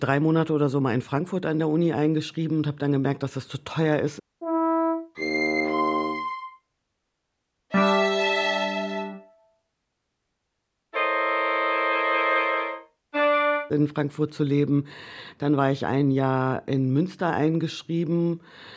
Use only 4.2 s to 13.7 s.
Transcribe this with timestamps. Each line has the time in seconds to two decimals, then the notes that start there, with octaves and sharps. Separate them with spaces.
4.42 E4
5.19 D#2 C7
5.69 C6
7.74 G3 D4 E5 A5
10.94 E4 A4 A#4 C5 C#5 D#5
13.14 D4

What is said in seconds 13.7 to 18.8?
in Frankfurt zu leben. Dann war ich ein Jahr in Münster eingeschrieben.